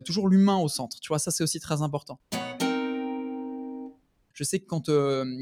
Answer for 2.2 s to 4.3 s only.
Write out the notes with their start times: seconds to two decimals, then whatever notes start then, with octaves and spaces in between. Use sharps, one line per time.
2.32 B2 D#3 B3 C#5 F#5
2.60 C4 D#4 A#4 G5